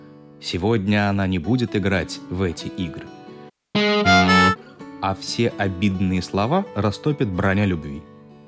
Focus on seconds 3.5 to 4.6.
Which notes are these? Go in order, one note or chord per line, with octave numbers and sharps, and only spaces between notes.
G#3
F#2 F5
A4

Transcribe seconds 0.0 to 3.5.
Сегодня она не будет играть в эти игры.